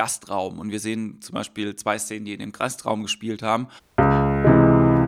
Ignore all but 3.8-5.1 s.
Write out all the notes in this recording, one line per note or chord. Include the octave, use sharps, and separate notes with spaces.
C#2
C3 E3 G#3